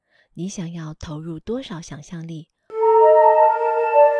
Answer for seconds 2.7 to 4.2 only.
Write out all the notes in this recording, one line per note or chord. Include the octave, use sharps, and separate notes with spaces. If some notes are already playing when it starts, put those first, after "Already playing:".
Already playing: A4
A#5
D#5
A5
A#4
A5
A5
D5